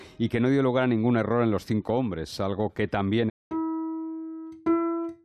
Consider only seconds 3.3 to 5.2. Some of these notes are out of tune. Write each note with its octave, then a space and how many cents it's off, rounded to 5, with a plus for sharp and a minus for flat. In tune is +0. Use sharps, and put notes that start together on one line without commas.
E4 -40
E4 +25